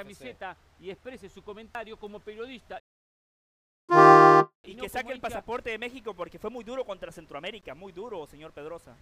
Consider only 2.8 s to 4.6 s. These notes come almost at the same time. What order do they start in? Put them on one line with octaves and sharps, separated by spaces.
F4 D#3 G4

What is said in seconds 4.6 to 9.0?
Y, que saque el pasaporte de México porque fue muy duro contra Centroamérica, muy duro, señor Pedrosa.